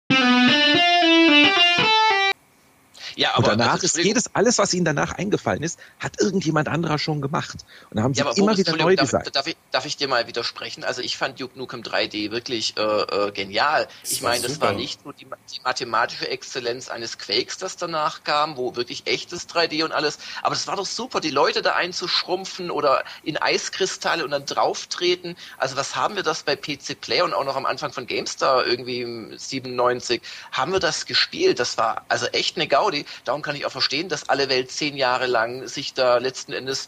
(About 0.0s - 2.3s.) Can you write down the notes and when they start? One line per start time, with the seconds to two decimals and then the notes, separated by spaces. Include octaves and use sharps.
0.11 C4
0.21 B3
0.48 D4
0.75 F4
1.02 E4
1.28 D4
1.44 G4
1.56 F4
1.78 B4
1.83 A4
2.10 G4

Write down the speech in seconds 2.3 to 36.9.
Ja, aber und danach also, ist jedes, alles, was ihnen danach eingefallen ist, hat irgendjemand anderer schon gemacht. Und da haben sie ja, immer Boris, wieder neu darf, gesagt. Darf ich, darf ich dir mal widersprechen? Also ich fand Duke Nukem 3D wirklich äh, äh, genial. Das ich meine, das war nicht nur die, die, mathematische Exzellenz eines Quakes, das danach kam, wo wirklich echtes 3D und alles, aber das war doch super, die Leute da einzuschrumpfen oder in Eiskristalle und dann drauftreten. Also was haben wir das bei PC Play und auch noch am Anfang von GameStar irgendwie im 97, haben wir das gespielt? Das war also echt eine Gaudi. Gaudi. Darum kann ich auch verstehen, dass alle Welt zehn Jahre lang sich da letzten Endes